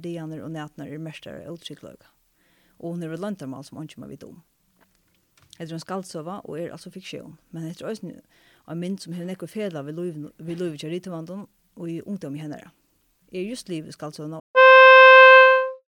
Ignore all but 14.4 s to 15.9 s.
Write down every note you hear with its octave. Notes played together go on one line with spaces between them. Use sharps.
C5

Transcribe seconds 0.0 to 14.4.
dianer og nætnar er mestare og eldskikløyga. Og hun er ved lantarmal som han kjumma vidt om. Etter en skaldsøva, og er altså fiksjon, men etter òsne av mynd som har ekko fela ved Løyve til rytemandon og i ungdom i henne. Jeg er just livet skaldsøvna,